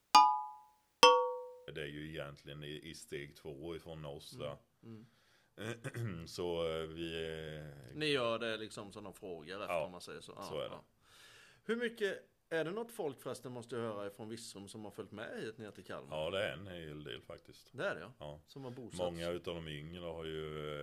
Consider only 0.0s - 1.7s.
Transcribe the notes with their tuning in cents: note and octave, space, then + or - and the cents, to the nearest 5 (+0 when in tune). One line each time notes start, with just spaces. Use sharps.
G#5 +40 B5 +0 D#6 -40
B4 +15 A#5 -5 C#6 +30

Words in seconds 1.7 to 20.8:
är, det är ju egentligen i, i steg två ifrån oss. där. Mm. Så eh, vi... eh, Ni gör det liksom som de frågar efter Ja, om man säger så. Ja, så är det. Ja. Hur mycket, är det något folk förresten måste jag höra ifrån Vissum som har följt med hit ner till Kalmar? Ja, det är en hel del faktiskt. Det är det ja. Ja. Som har bosatt Många utav de yngre har ju,